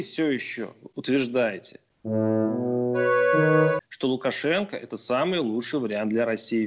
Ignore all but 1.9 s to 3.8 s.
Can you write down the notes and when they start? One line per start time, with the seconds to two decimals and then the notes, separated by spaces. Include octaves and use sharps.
2.05 A2
2.46 B2
2.94 B4 C#5
3.33 D#3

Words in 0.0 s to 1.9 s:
все еще утверждаете,